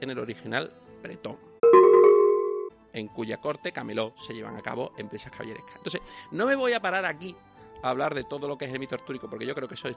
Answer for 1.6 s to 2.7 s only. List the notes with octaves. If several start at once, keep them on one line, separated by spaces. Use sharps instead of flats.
A#4
F#4
G#4
F#4
G#4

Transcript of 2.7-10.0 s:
en cuya corte Camelot se llevan a cabo empresas caballerescas. Entonces, no me voy a parar aquí hablar de todo lo que es el mito artúrico, porque yo creo que eso es